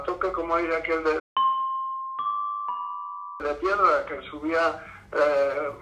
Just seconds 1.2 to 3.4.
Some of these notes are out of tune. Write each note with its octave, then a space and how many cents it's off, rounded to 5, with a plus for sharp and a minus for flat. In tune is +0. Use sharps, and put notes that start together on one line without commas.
C6 +20
D6 -15
B5 -5